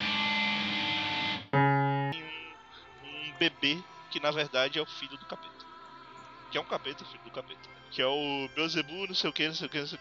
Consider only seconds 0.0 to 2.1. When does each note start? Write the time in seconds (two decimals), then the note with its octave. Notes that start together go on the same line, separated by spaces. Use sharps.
0.01 G#2 D4
1.53 C#3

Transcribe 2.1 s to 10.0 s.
um, um bebê que na verdade é o filho do capeta. Que é um capeta, filho do capeta. Que é o Beelzebub, não sei o que, não sei o que, não sei o